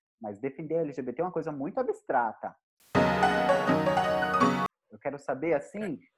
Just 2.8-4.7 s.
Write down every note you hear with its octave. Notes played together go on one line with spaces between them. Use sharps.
D#2 C#3 F#3 B3 D#5
F#5
D#5
C#5
F#2 D#3 F#3 D#5
C#5
F#5
D#5
F#6
D#6
C#3 F#3 B3 C#6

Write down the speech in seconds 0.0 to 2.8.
Mas defender LGBT é uma coisa muito abstrata.